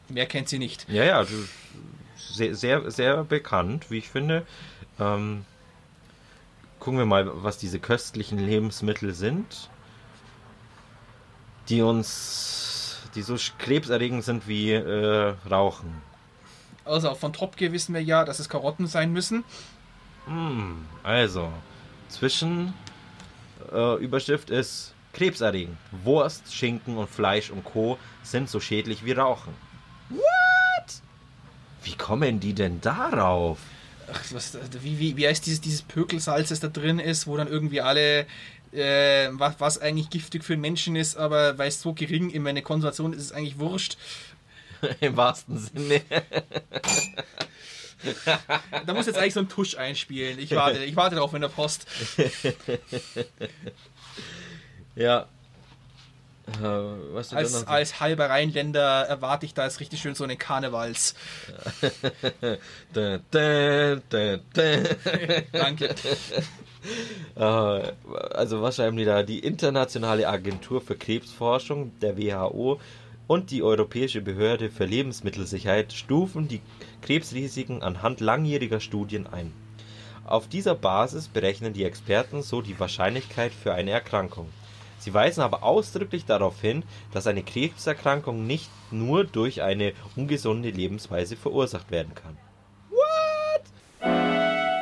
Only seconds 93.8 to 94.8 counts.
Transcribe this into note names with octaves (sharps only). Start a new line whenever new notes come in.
F3 G#3 B3 D4 E5 F#5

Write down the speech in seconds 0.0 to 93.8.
Wer kennt sie nicht? Ja, ja, also sehr, sehr, sehr bekannt, wie ich finde. Ähm, gucken wir mal, was diese köstlichen Lebensmittel sind, die uns, die so krebserregend sind wie äh, Rauchen. Also von Tropke wissen wir ja, dass es Karotten sein müssen. Hm, also, zwischen äh, Überschrift ist krebserregend. Wurst, Schinken und Fleisch und Co. sind so schädlich wie Rauchen. What? Wie kommen die denn darauf? Ach, was, wie, wie, wie heißt dieses, dieses Pökelsalz, das da drin ist, wo dann irgendwie alle, äh, was, was eigentlich giftig für den Menschen ist, aber weil es so gering in meine Konzentration ist, ist es eigentlich wurscht. Im wahrsten Sinne. Da muss jetzt eigentlich so ein Tusch einspielen. Ich warte, ich warte darauf in der Post. Ja. Äh, Als, noch? als halber Rheinländer erwarte ich da jetzt richtig schön so einen Karnevals. Da, da, da, da. Danke. Äh, also was schreiben die da? Die Internationale Agentur für Krebsforschung, der WHO, und die Europäische Behörde für Lebensmittelsicherheit stufen die Krebsrisiken anhand langjähriger Studien ein. Auf dieser Basis berechnen die Experten so die Wahrscheinlichkeit für eine Erkrankung. Sie weisen aber ausdrücklich darauf hin, dass eine Krebserkrankung nicht nur durch eine ungesunde Lebensweise verursacht werden kann. What?